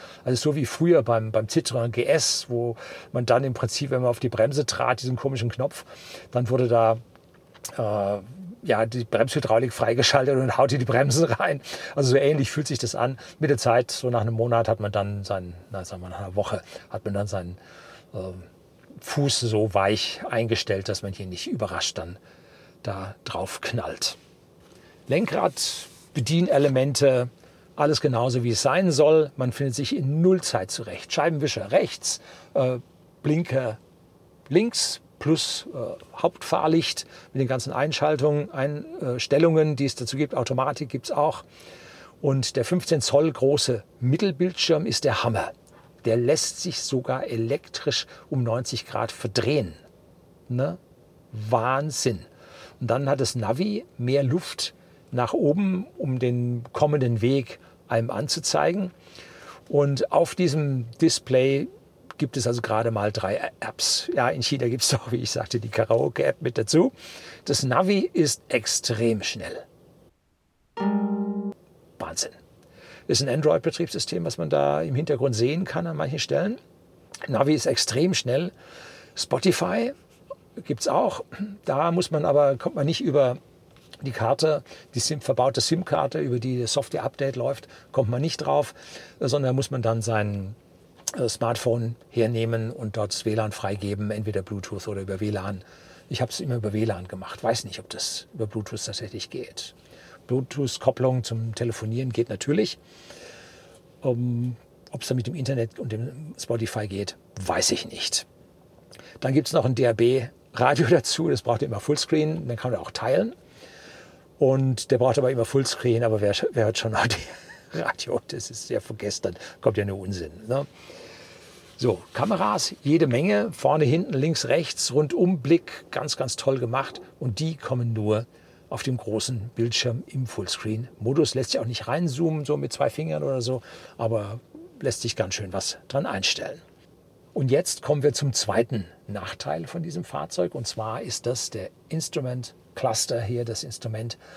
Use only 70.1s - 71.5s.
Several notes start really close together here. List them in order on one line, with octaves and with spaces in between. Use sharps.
A#4 G3 G#3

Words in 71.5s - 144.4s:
Wahnsinn. Ist ein Android-Betriebssystem, was man da im Hintergrund sehen kann an manchen Stellen. Navi ist extrem schnell. Spotify gibt es auch. Da muss man aber, kommt man nicht über die Karte, die SIM, verbaute SIM-Karte, über die das Software-Update läuft, kommt man nicht drauf, sondern muss man dann seinen Smartphone hernehmen und dort WLAN freigeben, entweder Bluetooth oder über WLAN. Ich habe es immer über WLAN gemacht. Weiß nicht, ob das über Bluetooth tatsächlich geht. Bluetooth-Kopplung zum Telefonieren geht natürlich. Um, ob es dann mit dem Internet und dem Spotify geht, weiß ich nicht. Dann gibt es noch ein DAB-Radio dazu, das braucht immer Fullscreen, dann kann man auch teilen. Und der braucht aber immer Fullscreen, aber wer, wer hat schon Radio? Das ist ja von gestern, kommt ja nur Unsinn. Ne? So, Kameras, jede Menge, vorne, hinten, links, rechts, Rundumblick, ganz, ganz toll gemacht. Und die kommen nur auf dem großen Bildschirm im Fullscreen-Modus. Lässt sich auch nicht reinzoomen, so mit zwei Fingern oder so, aber lässt sich ganz schön was dran einstellen. Und jetzt kommen wir zum zweiten Nachteil von diesem Fahrzeug. Und zwar ist das der Instrument Cluster hier, das Instrument